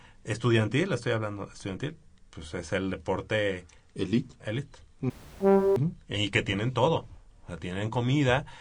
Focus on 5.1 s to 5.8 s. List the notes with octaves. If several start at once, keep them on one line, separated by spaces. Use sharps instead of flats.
G3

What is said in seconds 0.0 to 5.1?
Estudiantil, estoy hablando estudiantil, pues es el deporte Elite. elite